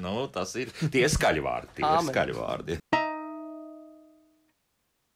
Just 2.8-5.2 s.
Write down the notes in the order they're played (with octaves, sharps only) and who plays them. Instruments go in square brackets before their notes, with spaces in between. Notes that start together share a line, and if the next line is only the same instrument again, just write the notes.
[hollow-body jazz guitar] D#4 E5 A#5